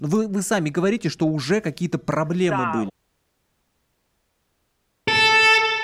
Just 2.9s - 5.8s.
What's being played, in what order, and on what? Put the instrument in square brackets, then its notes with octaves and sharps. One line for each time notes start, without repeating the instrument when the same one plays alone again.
[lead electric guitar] A4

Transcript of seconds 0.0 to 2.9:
Вы, вы сами говорите, что уже какие-то проблемы Да, были.